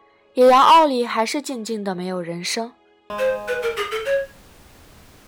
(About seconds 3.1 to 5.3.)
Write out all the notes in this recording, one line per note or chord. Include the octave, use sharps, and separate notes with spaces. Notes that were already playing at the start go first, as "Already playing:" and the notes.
Already playing: G#3
C5
B4
A#4
G#4
A4
C#5